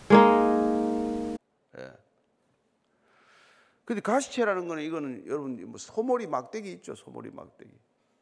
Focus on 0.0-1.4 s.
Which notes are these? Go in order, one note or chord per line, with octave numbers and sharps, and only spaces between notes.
G#3 A#3 D#4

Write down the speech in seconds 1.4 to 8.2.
예. 근데 가시채라는 거는 이거는 여러분 뭐 소머리 막대기 있죠 소머리 막대기.